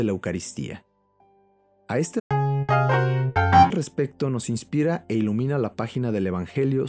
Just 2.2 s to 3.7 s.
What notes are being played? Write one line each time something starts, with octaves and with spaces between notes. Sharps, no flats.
C#3 G#4
C3 G#4 D#5 F5
F#4 A#4 C5
F#2 A4 F5 G5
F2 C#3 G5